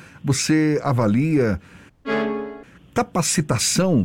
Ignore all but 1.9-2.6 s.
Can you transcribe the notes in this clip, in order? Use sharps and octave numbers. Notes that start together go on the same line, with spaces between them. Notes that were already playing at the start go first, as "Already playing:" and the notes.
D3 A3 C#4 G#4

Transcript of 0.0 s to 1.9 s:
você avalia